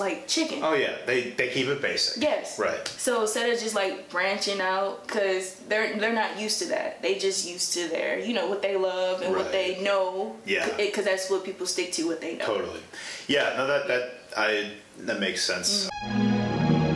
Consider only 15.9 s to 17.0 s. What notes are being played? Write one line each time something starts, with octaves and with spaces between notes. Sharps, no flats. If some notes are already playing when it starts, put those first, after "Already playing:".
Already playing: G#5
A#2 G#3 B3
E2 D#3 F#3 A#3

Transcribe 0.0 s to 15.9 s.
like chicken. oh yeah, they they keep it basic. Yes. Right. So instead of just like branching out, cause they're they're not used to that. They just used to their you know what they love and what they know. Yeah. Because that's what people stick to. What they know. Totally. Yeah, no that that I that makes sense.